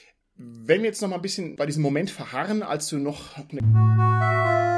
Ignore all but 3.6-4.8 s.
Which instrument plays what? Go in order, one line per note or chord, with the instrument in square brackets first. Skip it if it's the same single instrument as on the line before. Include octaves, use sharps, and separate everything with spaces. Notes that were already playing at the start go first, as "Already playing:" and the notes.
Already playing: [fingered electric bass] A2
[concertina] F#4
F#4
E5
F4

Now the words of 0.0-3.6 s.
Wenn wir jetzt noch mal ein bisschen bei diesem Moment verharren, als du noch eine